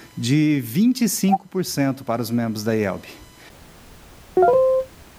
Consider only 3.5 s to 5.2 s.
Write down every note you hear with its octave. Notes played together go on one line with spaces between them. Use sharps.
F#4
F5
B4
C5